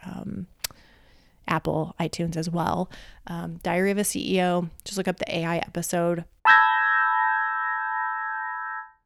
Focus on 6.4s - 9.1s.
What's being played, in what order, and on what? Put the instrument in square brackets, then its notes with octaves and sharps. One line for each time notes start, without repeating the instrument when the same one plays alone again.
[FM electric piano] A5 B5 E6 G6 G#6 A#6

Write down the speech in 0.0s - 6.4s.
um, Apple iTunes as well. Um, Diary of a CEO, just look up the AI episode.